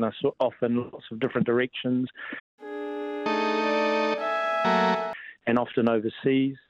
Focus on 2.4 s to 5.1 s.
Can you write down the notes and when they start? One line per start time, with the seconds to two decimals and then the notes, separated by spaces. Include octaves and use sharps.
2.62 D4 G#4
3.26 A3 D#4
3.63 D5
4.20 E5 G#5
4.65 F#3 A3 A#3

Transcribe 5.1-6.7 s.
and often overseas.